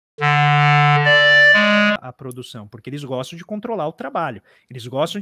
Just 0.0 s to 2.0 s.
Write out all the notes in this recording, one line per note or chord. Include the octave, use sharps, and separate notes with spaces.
D3
D5
G#3